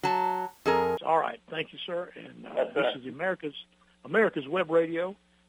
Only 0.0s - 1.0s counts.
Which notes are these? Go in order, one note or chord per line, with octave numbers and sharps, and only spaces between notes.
F#3 A5
F2 G#4 A#4